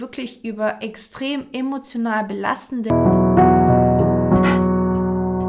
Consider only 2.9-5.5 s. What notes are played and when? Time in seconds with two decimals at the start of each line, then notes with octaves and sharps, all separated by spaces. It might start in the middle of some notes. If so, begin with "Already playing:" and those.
Already playing: E2 B2 E4
3.05 F#3
3.37 E2 F#4
3.68 B2
4.00 E2
4.31 F#3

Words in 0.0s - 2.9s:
wirklich über extrem emotional belastende